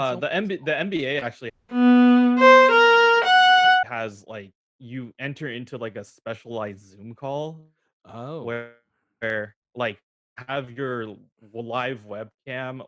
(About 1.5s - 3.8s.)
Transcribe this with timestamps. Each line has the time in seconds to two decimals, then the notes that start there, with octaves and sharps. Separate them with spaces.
1.72 B3
2.39 C5
2.71 A#4
3.24 F#5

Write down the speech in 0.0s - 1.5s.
uh, the MB, the NBA actually